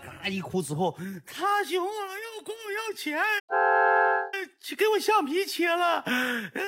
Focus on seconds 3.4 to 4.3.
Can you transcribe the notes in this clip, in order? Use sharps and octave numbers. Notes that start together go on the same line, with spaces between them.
G4 A4 C5 F5 G5 G#5